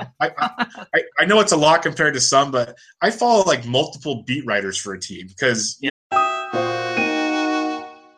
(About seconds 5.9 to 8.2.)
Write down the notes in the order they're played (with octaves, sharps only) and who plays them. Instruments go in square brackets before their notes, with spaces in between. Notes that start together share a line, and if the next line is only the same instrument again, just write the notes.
[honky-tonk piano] F#4 [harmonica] E5 [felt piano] G5 D#6
[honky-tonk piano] A#2 C5 F5 [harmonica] F#4
[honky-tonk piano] A#3 G5 [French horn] D#4 [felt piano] D#7